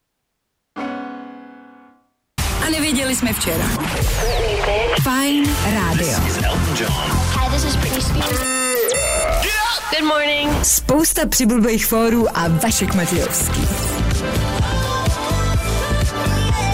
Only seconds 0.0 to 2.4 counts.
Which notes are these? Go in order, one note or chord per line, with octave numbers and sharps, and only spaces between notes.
G#2 B3 C#4 F#5